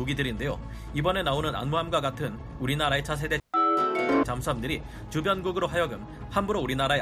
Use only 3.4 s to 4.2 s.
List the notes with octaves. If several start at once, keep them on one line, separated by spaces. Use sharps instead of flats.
E4 G#4 D5 F#5 E6
A3 C4 F#4 B5
B2 E5 F5 C#7
C#4 D#4 E4 G4 A4 C5 C6 C#6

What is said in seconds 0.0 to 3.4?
무기들인데요. 이번에 나오는 안무함과 같은 우리나라의 차세대